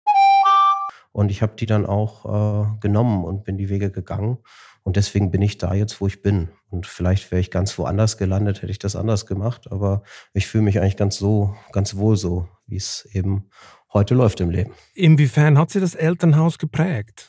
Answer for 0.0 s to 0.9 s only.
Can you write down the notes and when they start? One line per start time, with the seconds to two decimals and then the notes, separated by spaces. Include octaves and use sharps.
0.07 G#5
0.14 G5
0.44 D6